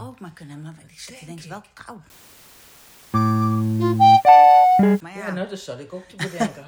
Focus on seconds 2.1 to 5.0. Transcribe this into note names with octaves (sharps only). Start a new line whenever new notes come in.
A2 D6
F4
G5
D5 F#5 A5
G3 G#4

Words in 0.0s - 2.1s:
dan? ook maar kunnen. Maar ik zit Denk wel koud.